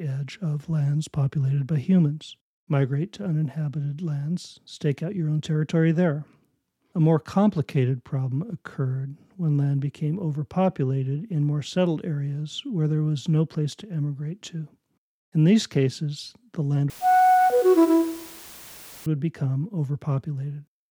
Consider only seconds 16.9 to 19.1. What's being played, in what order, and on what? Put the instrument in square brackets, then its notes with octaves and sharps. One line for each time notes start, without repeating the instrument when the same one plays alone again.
[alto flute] F#5
B4
F#4
E4
E4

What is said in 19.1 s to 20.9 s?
would become overpopulated.